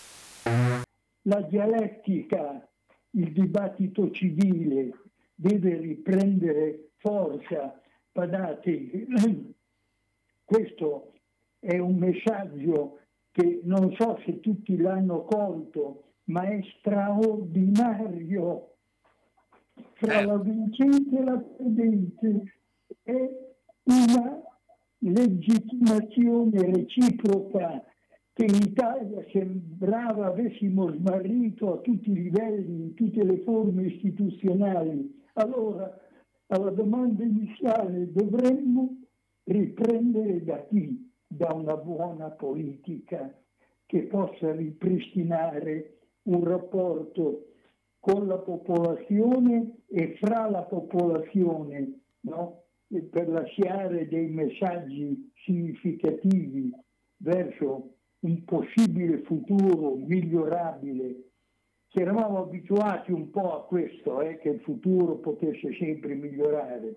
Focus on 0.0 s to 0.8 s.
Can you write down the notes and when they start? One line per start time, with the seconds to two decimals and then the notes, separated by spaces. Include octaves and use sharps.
0.46 A#2
0.57 B2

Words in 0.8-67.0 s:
la dialettica, il dibattito civile deve riprendere forza. Badate, questo è un messaggio che non so se tutti l'hanno colto, ma è straordinario. Fra la vincente e la perdente è una legittimazione reciproca che in Italia sembrava avessimo smarrito a tutti i livelli, in tutte le forme istituzionali. Allora, alla domanda iniziale, dovremmo riprendere da chi? Da una buona politica che possa ripristinare un rapporto con la popolazione e fra la popolazione, no? Per lasciare dei messaggi significativi verso un possibile futuro migliorabile. Ci eravamo abituati un po' a questo, eh, che il futuro potesse sempre migliorare,